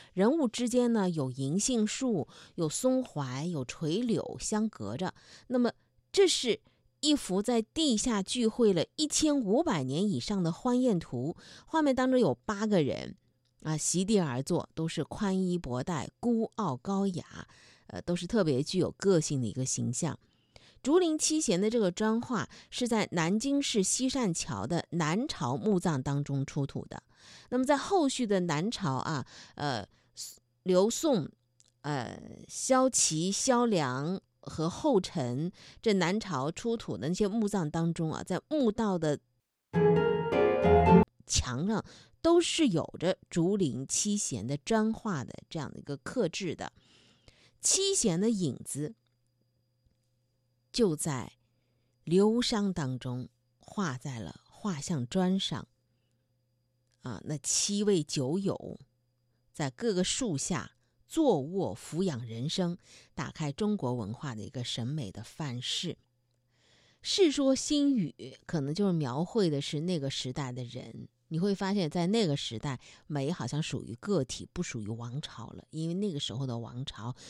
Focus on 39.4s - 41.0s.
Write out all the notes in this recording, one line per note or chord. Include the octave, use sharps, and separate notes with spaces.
D3 E3 G#4
A#4
B3 F4 G#4 C5 D5
E2 G#3 G#4 F5
D2 F3 A3 G4 A4 A5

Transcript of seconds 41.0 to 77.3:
墙上都是有着竹林七贤的砖画的这样的一个刻制的，七贤的影子就在流觞当中画在了画像砖上。啊，那七位酒友在各个树下。坐卧俯仰人生，打开中国文化的一个审美的范式。《世说新语》可能就是描绘的是那个时代的人你会发现在那个时代，美好像属于个体，不属于王朝了，因为那个时候的王朝